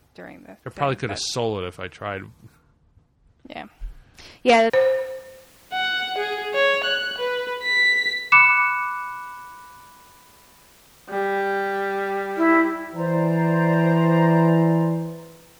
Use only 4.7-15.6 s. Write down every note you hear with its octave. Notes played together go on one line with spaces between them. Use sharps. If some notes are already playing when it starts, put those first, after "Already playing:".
C5
F#5
G#4
C#5
F#6
B4
B6
B5 D6 F#6 C#7 E7
G3
E4
E3 C5 D5 A#5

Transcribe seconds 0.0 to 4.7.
during the. I probably could have sold it if I tried. Yeah, yeah.